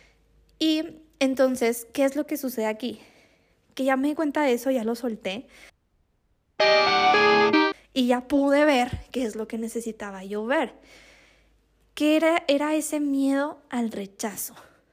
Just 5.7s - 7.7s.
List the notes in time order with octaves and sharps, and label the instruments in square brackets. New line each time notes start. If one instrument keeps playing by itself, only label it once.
[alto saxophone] G4 [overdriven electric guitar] G#4 D5 [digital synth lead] D#5
[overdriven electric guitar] A2 D5 [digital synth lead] F#5
[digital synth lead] G#4 [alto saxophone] G#5
[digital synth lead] D#4 [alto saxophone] G4